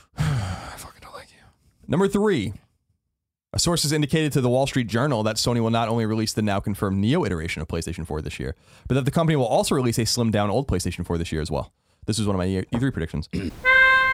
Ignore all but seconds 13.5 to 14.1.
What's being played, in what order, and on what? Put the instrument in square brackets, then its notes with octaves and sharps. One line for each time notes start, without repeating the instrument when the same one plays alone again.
[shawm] C5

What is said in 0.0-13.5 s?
I fucking don't like you. Number three, a source has indicated to the Wall Street Journal that Sony will not only release the now confirmed Neo iteration of PlayStation 4 this year, but that the company will also release a slimmed down old PlayStation 4 this year as well. This is one of my E3 predictions.